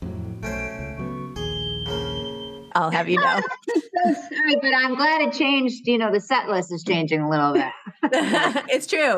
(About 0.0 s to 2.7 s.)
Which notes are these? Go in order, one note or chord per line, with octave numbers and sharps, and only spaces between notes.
F2 A2 F#3
B1 A3 C#4 C5 D7
C#2
C#3 F#3 B3 C#6
A#1 D#2 G#4 G7
C#3 F3 A#3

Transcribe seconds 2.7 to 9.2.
I'll have you know. so sorry, but I'm glad it changed. You know, the set list is changing a little bit. it's true.